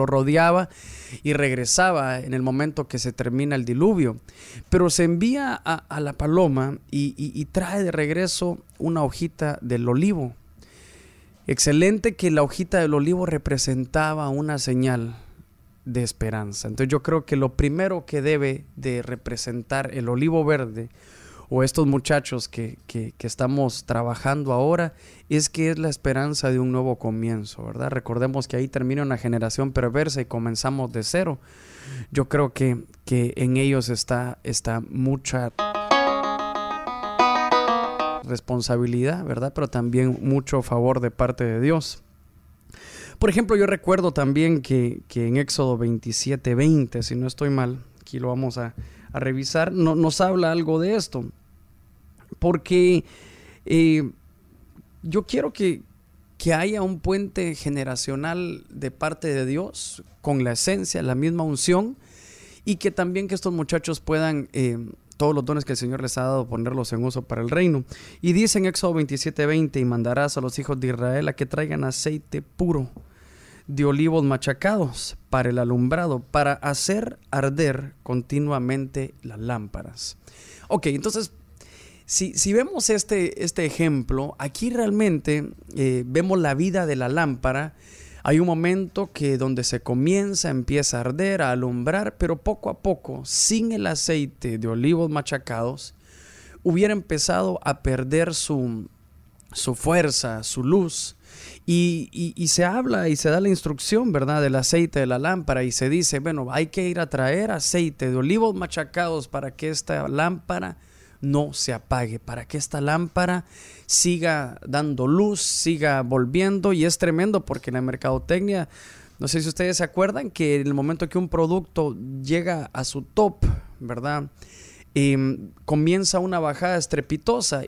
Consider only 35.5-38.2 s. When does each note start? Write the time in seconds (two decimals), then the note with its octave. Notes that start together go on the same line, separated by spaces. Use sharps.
35.59 G#3
35.75 G#3
35.91 B3 C#4 C#5
36.07 G#3
36.23 G#3
36.39 G#3
36.55 G#3
36.71 D#4
36.87 B3
37.03 G#3
37.19 D#3 B3 B4
37.35 D#4
37.51 B3 D#4 B4
37.68 A#3
37.83 D#3
37.99 D#3